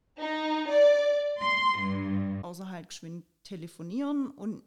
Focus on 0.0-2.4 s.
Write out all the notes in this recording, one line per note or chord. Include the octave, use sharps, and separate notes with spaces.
D#4
D5
C6
G2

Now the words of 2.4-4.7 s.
Außer halt geschwind telefonieren und